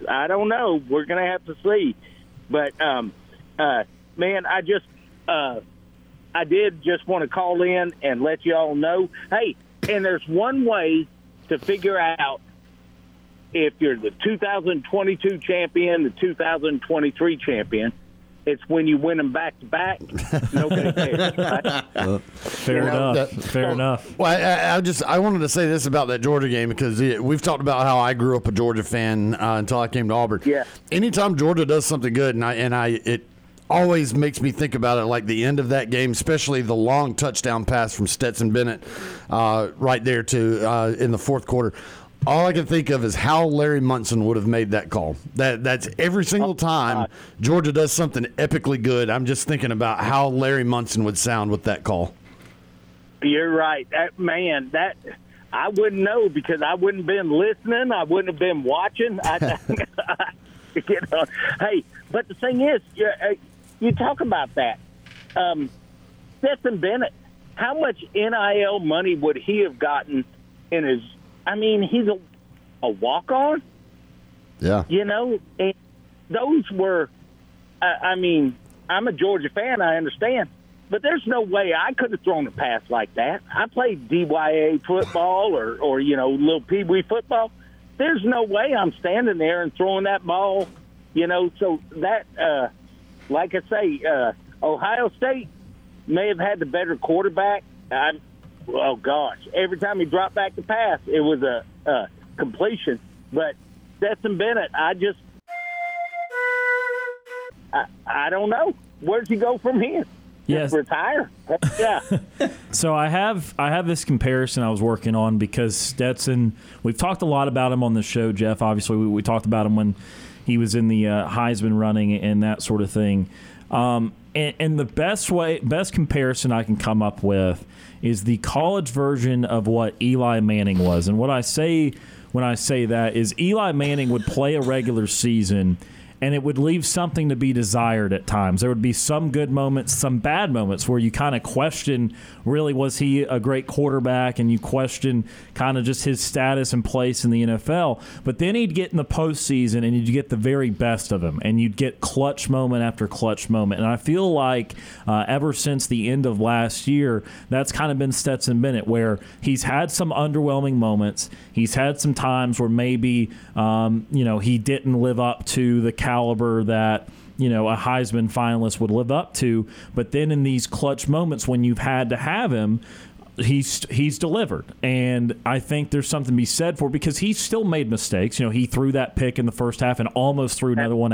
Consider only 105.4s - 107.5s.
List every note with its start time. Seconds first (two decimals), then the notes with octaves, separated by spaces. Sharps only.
105.49 F5
106.30 B4
107.27 B4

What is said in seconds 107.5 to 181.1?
I, I don't know. Where's he go from here? Yes. Just retire? yeah. So I have I have this comparison I was working on because Stetson. We've talked a lot about him on the show, Jeff. Obviously, we, we talked about him when he was in the uh, Heisman running and that sort of thing. Um, and, and the best way, best comparison I can come up with is the college version of what Eli Manning was. And what I say when I say that is Eli Manning would play a regular season and it would leave something to be desired at times. There would be some good moments, some bad moments where you kind of question really was he a great quarterback and you question kind of just his status and place in the NFL. But then he'd get in the postseason and you'd get the very best of him and you'd get clutch moment after clutch moment. And I feel like uh, ever since the end of last year, that's kind of been Stetson Bennett where he's had some underwhelming moments. He's had some times where maybe, um, you know, he didn't live up to the caliber that you know a Heisman finalist would live up to. But then in these clutch moments when you've had to have him, he's he's delivered, and I think there's something to be said for because he still made mistakes. You know, he threw that pick in the first half and almost threw another one